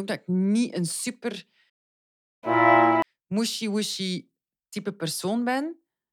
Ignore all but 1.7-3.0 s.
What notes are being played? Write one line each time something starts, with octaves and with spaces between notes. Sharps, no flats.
A#2 E4